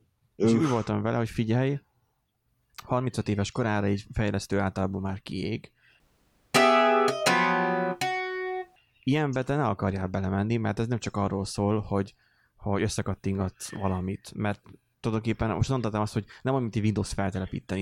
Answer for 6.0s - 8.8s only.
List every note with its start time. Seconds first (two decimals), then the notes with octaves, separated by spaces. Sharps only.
6.54 B3 G4 G#4 E5
7.08 D#5
7.26 F3 F#3 B3 G4
8.01 F#4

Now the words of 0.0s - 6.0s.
És úgy voltam vele, hogy figyelj, 35 éves korára egy fejlesztő általában már kiég.